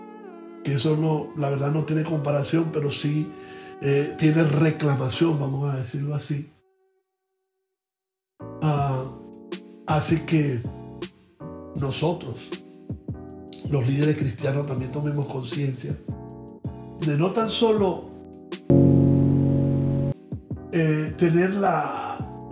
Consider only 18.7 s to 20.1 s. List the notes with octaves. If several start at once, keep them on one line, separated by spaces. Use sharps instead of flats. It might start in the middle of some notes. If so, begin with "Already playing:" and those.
Already playing: F#1 F#2 F3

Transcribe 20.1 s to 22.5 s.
eh, tener la,